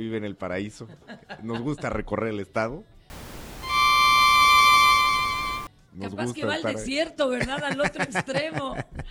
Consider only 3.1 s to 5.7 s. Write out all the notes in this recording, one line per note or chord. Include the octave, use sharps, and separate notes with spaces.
C6 D6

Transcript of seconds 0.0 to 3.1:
vive en el paraíso. Nos gusta recorrer el estado.